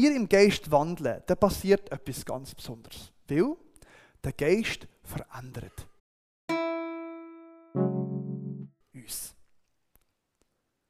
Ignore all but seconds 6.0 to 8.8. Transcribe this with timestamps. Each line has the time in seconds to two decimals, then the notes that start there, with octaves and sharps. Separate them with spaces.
6.49 E4
7.75 C#3 F#3 G#3